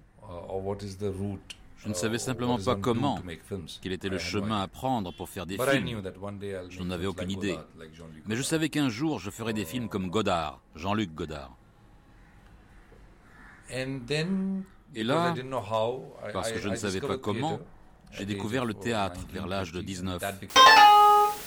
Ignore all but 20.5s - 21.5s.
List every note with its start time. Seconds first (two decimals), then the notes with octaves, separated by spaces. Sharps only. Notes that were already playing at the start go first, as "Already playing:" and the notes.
20.56 C5
20.66 A5
20.76 G#4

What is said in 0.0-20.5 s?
Je ne savais simplement pas comment, quel était le chemin à prendre pour faire des films. Je n'en avais aucune idée. Mais je savais qu'un jour, je ferais des films comme Godard, Jean-Luc Godard. Et là, parce que je ne savais pas comment, j'ai découvert le théâtre vers l'âge de 19,